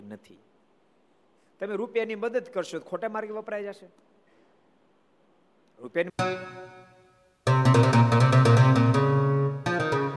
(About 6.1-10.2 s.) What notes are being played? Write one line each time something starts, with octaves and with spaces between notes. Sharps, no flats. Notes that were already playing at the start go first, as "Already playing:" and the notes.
F#3
C3
C3
A#2
C3
A#2
A#2
C3
C3
A#2
C3
A#2
C#3
F3
D#3
C#3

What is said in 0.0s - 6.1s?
નથી. તમે રૂપિયાની મદદ કરશો ખોટા માર્ગે વપરાઈ જશે. રૂપિયાની